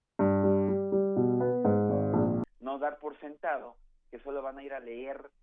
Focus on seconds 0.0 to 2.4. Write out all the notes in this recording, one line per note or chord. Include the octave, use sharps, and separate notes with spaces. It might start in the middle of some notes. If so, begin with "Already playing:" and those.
G2
G3
G3
G3
B2
B3
G#2
G#1
A#1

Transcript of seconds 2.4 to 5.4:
no dar por sentado que solo van a ir a leer,